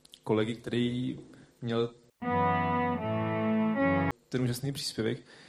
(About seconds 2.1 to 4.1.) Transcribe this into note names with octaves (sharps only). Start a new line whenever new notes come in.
F#2 E3 B3
A2 E3 A3
F#2 C#3 E3 C#4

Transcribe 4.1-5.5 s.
ten úžasný příspěvek.